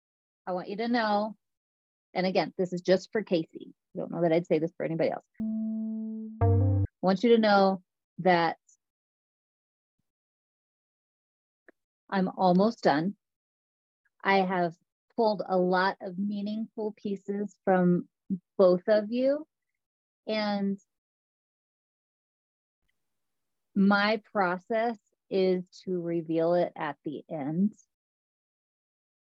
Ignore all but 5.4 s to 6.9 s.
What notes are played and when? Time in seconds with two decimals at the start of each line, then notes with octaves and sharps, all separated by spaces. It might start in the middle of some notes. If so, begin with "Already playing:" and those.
Already playing: A3
6.41 G2 A#3
6.61 C4